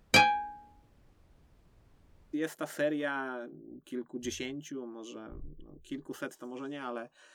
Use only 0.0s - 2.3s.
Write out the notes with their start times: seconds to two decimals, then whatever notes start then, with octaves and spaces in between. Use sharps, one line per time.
0.14 G5 G#5